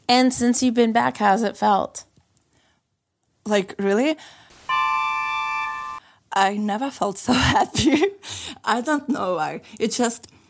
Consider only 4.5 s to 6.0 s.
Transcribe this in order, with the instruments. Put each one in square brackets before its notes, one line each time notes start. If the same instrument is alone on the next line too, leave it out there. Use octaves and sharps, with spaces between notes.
[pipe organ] A5 D6 [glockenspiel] C6